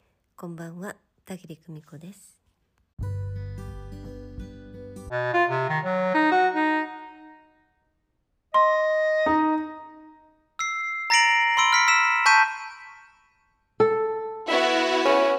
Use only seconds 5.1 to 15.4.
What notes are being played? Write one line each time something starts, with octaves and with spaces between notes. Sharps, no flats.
B2
F4
C3
D#3
F#3
D#4
F#4
D#4
D#5 C6
D#4
E6 C7
A#5 A6 A#6 C7 D7 F#7
B5 C6 E6 D7
F6 B6 C#7
E6 B6 E7
A5 C#6 G6 B6 D#7
A4
B3 E4 F#4 E5
C#4